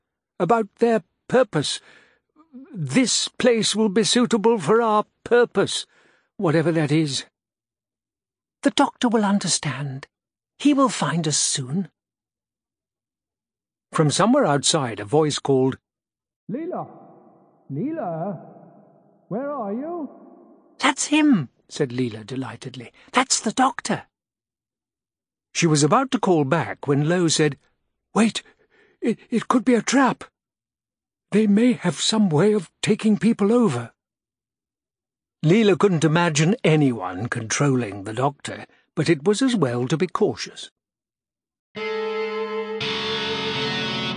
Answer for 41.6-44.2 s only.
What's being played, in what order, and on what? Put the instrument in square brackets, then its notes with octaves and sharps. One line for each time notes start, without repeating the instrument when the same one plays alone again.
[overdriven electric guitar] G#3 [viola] A4
[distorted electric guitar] C#3 F#3 [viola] A4
[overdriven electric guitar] D2 C3 [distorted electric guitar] F#3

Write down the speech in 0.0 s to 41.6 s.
About their purpose. This place will be suitable for our purpose, whatever that is. The doctor will understand. He will find us soon. From somewhere outside, a voice called, Leela! Leela! Where are you? That's him, said Leela delightedly. That's the doctor. She was about to call back when Lowe said, Wait, it, it could be a trap. They may have some way of taking people over. Leela couldn't imagine anyone controlling the doctor, but it was as well to be cautious.